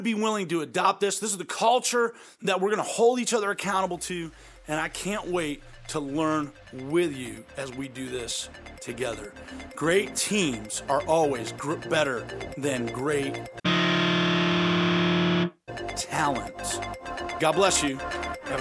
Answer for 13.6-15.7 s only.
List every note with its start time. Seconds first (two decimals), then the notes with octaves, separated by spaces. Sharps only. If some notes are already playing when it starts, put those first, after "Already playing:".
13.65 F3 D#4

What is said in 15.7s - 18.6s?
talent. God bless you. Have